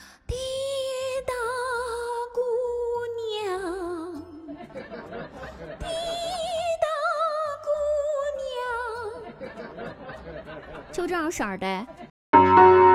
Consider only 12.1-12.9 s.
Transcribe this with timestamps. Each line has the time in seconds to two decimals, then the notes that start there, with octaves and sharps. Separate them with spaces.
12.33 F#2
12.57 F#4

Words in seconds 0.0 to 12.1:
：“滴答姑娘，”就这样色儿的，